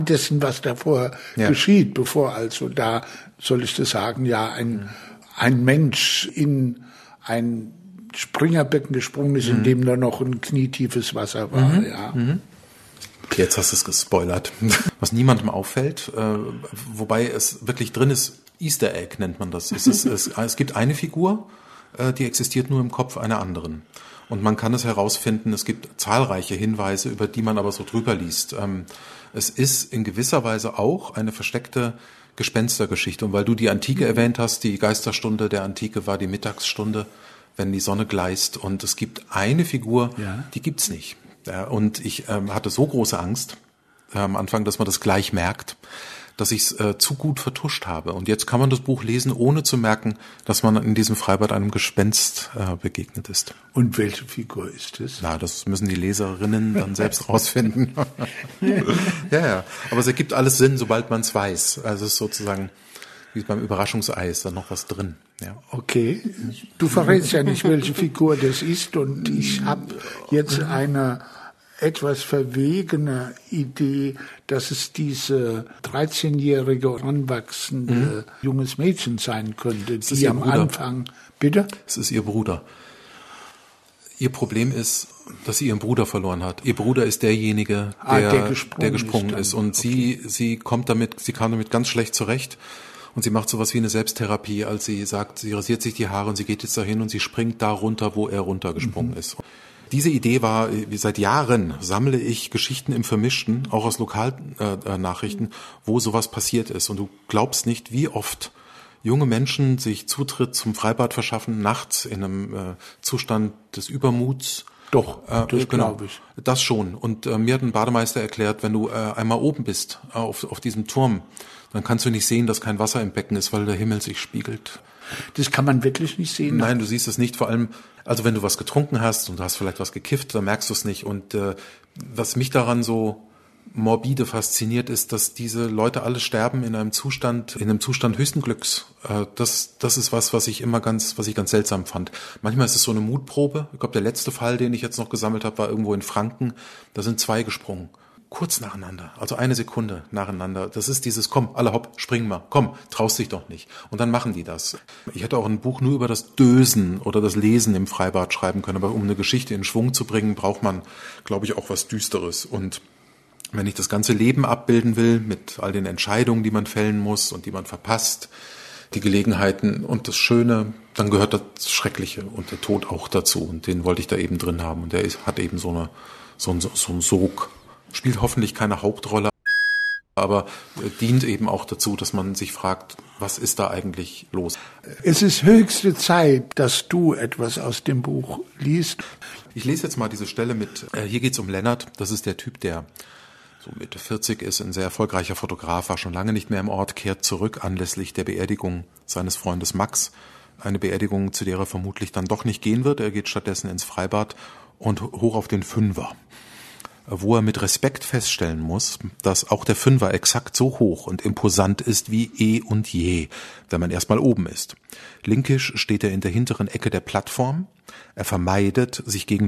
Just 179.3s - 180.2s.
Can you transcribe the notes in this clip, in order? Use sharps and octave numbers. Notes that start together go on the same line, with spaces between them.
G#6